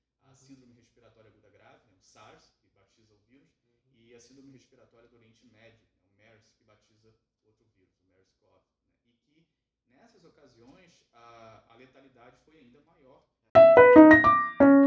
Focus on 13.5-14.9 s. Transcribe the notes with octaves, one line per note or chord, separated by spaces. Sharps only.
E5
B4
D#4
A#6
D6
C#4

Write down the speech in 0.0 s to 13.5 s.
a uhum. síndrome respiratória aguda grave, né, o SARS, que batiza o vírus, uhum. e a síndrome respiratória do Oriente Médio, né, o MERS, que batiza outro vírus, o MERS-CoV. Nessas ocasiões a, a, letalidade foi ainda maior é.